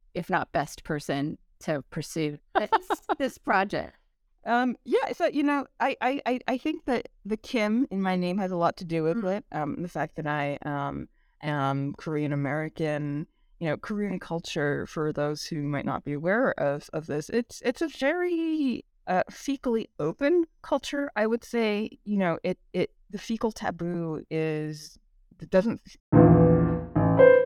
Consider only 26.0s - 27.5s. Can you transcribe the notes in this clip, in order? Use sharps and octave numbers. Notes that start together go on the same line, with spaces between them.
A#1 E2 A#2 D#3 E3
A1
B4 C5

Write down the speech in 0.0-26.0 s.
if not best person to pursue this, this project Um, yeah, so you know, I, I, I- think that the Kim in my name has a lot to do with it. Um, the fact that I um am Korean American, you know, Korean culture. For those who might not be aware of of this, it's it's a very uh, fecally open culture. I would say, you know, it it the fecal taboo is doesn't